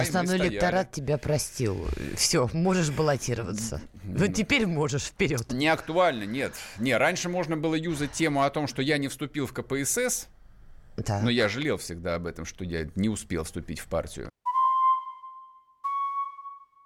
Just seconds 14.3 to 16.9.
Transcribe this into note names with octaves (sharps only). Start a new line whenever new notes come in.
B5
C6
C#6